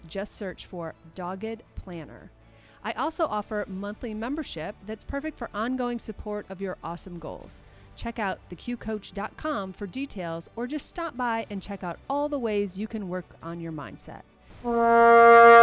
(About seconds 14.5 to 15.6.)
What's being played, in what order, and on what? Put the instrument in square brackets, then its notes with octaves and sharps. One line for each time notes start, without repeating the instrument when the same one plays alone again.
[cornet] A#3